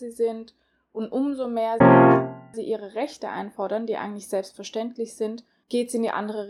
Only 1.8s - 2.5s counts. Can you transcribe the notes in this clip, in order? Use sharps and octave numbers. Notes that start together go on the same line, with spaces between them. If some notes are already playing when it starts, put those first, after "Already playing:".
Already playing: C3 F3 A#3 C#4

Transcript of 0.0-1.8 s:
sie sind und umso mehr